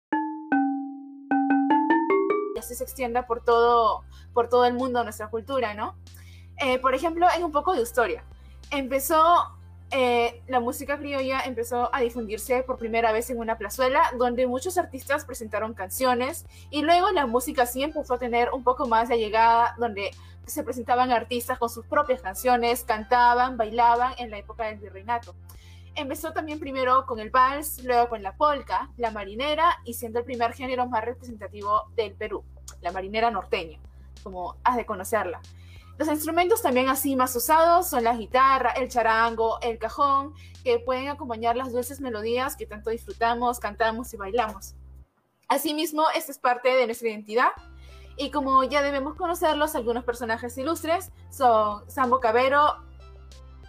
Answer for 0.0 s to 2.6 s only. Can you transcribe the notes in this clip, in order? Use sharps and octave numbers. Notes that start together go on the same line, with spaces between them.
D#4
C#4
C#4
C#4
D#4
E4
G4
G#4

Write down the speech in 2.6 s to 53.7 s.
así se extienda por todo, por todo el mundo nuestra cultura, ¿no? por ejemplo, en un poco de historia. Empezó eh, la música criolla empezó a difundirse por primera vez en una plazuela donde muchos artistas presentaron canciones y luego la música sí empezó a tener un poco más de llegada donde se presentaban artistas con sus propias canciones, cantaban, bailaban en la época del virreinato. Empezó también primero con el vals, luego con la polka, la marinera y siendo el primer género más representativo del Perú, la marinera norteña, como has de conocerla. Los instrumentos también así más usados son la guitarra, el charango, el cajón, que pueden acompañar las dulces melodías que tanto disfrutamos, cantamos y bailamos. Asimismo, esta es parte de nuestra identidad y como ya debemos conocerlos, algunos personajes ilustres son Sambo Cabero,